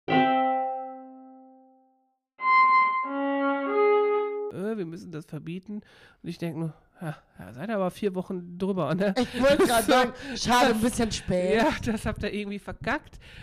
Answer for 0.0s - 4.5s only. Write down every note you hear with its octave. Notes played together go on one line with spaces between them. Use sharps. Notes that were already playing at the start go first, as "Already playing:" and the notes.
C4 E5 G5
C6
C#4
G#4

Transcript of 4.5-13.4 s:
Äh, wir müssen das verbieten. Und ich denke nur, ja, ja, seid ihr aber vier Wochen drüber, ne? Ich wollte gerade sagen, schade, ein bisschen spät. Ja, das habt ihr irgendwie verkackt.